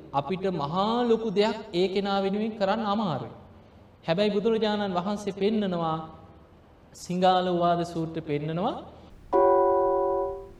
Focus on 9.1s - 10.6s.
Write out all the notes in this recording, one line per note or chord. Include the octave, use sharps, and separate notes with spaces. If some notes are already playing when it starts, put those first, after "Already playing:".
F4 G4 C#5 F#5 B5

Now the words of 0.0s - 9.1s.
අපිට මහා ලොකු දෙයක් ඒ කෙනා වෙනුවෙන් කරන්න අමාරුයි. හැබැයි බුදුරජාණන් වහන්සේ පෙන්නනවා සිංහාලවාද සූත්‍ර පෙන්නනවා